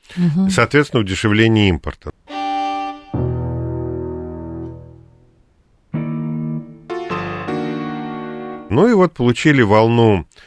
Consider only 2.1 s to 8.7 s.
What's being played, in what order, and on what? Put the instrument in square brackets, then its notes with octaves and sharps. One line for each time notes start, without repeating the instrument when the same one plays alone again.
[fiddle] D4 G4
[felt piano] E2 B2
[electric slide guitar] D#3 A#3 D#4 E4 A4 D5
[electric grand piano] F4 F#4 A4
G1 F3 A4 C6 D#6 E7
D#3 A#3 D4 F#4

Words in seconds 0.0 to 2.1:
угу. соответственно, удешевление импорта.